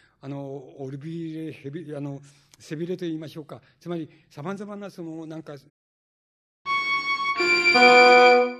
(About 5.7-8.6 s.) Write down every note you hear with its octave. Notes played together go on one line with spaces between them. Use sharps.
C#6
F4 D7
B3